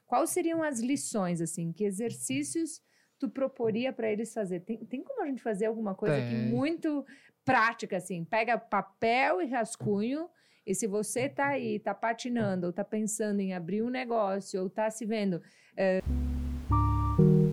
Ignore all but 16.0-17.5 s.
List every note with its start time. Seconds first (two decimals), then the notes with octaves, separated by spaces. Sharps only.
16.06 C#2 B3
16.69 C#2 G#2 D4 A#5 D6
17.18 D#3 G3 F#4 A#4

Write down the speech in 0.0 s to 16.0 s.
Quais seriam as lições, assim? Que exercícios tu proporia para eles fazer? Tem, tem como a gente fazer alguma coisa Tem. muito prática, assim? Pega papel e rascunho e se você tá aí, tá patinando, ou tá pensando em abrir um negócio, ou tá se vendo,